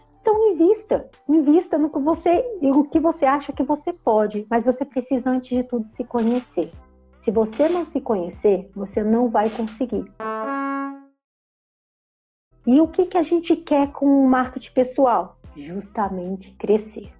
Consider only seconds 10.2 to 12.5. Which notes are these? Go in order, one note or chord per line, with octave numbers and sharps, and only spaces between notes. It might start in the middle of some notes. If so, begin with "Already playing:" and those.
Already playing: A3
C#4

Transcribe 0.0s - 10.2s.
Então invista, invista no que você, no que você acha que você pode, mas você precisa antes de tudo se conhecer. Se você não se conhecer, você não vai conseguir.